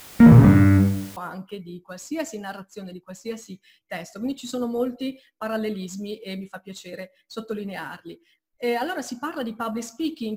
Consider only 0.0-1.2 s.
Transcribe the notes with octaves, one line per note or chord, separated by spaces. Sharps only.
A#3
E3
A#2
C#3
G2